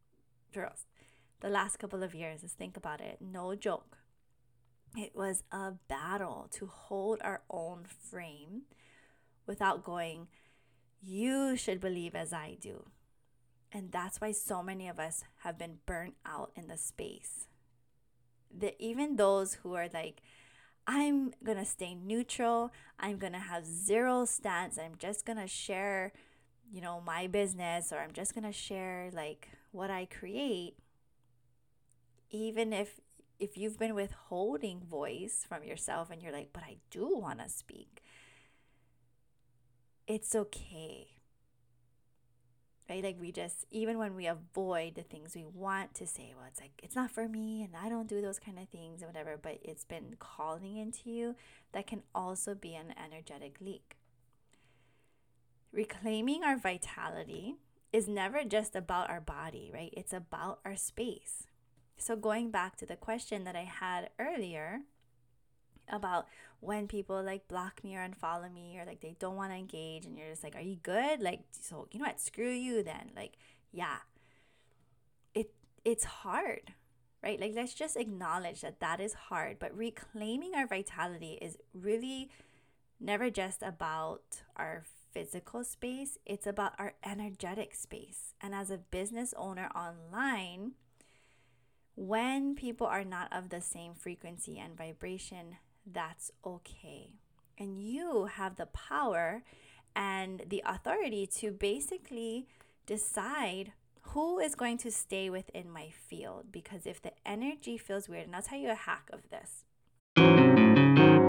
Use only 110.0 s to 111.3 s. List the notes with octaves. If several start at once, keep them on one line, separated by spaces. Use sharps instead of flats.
G#2 E3 F#3 C#4 F#4 C5
C3
A2
C#3
G#2 D#3 F#3 C#4 F#4 C5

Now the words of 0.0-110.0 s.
Girls, the last couple of years, let's think about it. No joke. It was a battle to hold our own frame without going, you should believe as I do. And that's why so many of us have been burnt out in the space. That even those who are like, I'm gonna stay neutral, I'm gonna have zero stance, I'm just gonna share, you know, my business, or I'm just gonna share like what I create. Even if if you've been withholding voice from yourself and you're like, but I do wanna speak it's okay. Right? Like we just, even when we avoid the things we want to say, well, it's like, it's not for me and I don't do those kind of things and whatever, but it's been calling into you, that can also be an energetic leak. Reclaiming our vitality is never just about our body, right? It's about our space. So, going back to the question that I had earlier about when people like block me or unfollow me or like they don't want to engage, and you're just like, Are you good? Like, so you know what? Screw you then. Like, yeah. It, it's hard, right? Like, let's just acknowledge that that is hard, but reclaiming our vitality is really never just about our physical space, it's about our energetic space. And as a business owner online, when people are not of the same frequency and vibration, that's okay. And you have the power and the authority to basically decide who is going to stay within my field. Because if the energy feels weird, and I'll tell you a hack of this